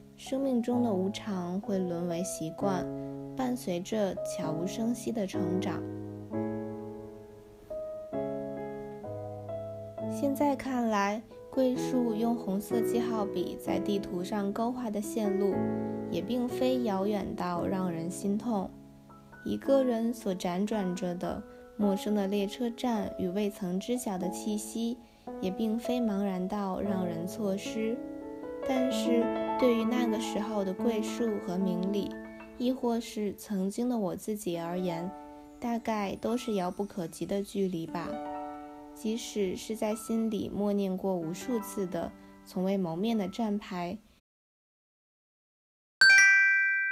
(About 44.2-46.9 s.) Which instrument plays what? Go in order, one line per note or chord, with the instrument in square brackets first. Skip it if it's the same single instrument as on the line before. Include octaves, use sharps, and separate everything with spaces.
[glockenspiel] G6
D7
B6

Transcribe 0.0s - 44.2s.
生命中的无常会沦为习惯，伴随着悄无声息的成长。现在看来，桂树用红色记号笔在地图上勾画的线路，也并非遥远到让人心痛。一个人所辗转着的陌生的列车站与未曾知晓的气息，也并非茫然到让人错失。但是对于那个时候的桂树和明理，亦或是曾经的我自己而言，大概都是遥不可及的距离吧。即使是在心里默念过无数次的从未谋面的站牌，